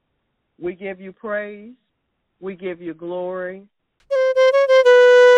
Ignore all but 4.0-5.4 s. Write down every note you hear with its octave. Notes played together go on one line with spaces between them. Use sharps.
C#5
C5
C5
C#5
C5
B4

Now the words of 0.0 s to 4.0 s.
We give you praise. We give you glory.